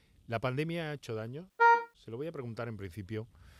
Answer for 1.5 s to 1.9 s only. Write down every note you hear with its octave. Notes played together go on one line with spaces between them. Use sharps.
A#4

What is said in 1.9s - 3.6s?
Se lo voy a preguntar en principio